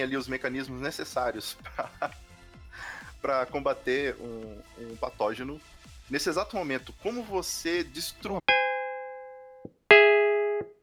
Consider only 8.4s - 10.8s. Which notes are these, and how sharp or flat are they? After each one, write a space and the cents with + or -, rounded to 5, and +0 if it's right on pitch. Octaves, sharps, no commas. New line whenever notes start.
C5 -25 G#5 -30
G#4 -5 E5 +0